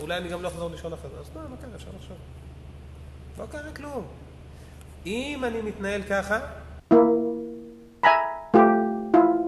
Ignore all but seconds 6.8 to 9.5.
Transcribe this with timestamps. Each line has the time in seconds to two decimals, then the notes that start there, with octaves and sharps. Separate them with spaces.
6.91 A#3 E4
8.03 E5 G#5 A#5 B5
8.54 A3 F4 G4
9.14 E4 F4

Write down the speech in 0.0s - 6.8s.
אולי אני גם לא אחזור לישון אחרי זה. אז מה, מה קרה? אפשר לחשוב. לא קרה כלום. אם אני מתנהל ככה,